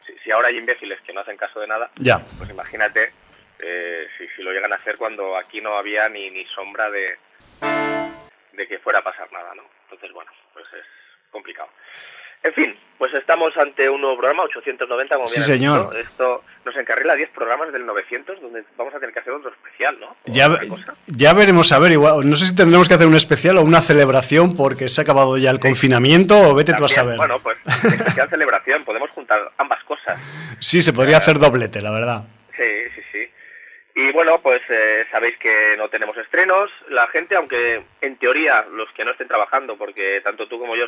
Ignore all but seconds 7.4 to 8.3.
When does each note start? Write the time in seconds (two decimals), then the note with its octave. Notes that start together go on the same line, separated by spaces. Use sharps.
7.62 D3 A3 E4 F5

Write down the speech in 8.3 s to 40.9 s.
de que fuera a pasar nada, ¿no? Entonces, bueno, pues es complicado. En fin, pues estamos ante un nuevo programa, 890, como sí, señor. Esto nos encarrila 10 programas del 900, donde vamos a tener que hacer otro especial, ¿no? Ya, ya, veremos, a ver, igual, no sé si tendremos que hacer un especial o una celebración porque se ha acabado ya el confinamiento o vete tú a saber. Bueno, pues especial celebración, podemos juntar ambas cosas. Sí, se podría hacer doblete, la verdad. Sí. Y bueno, pues eh, sabéis que no tenemos estrenos. La gente, aunque en teoría los que no estén trabajando, porque tanto tú como yo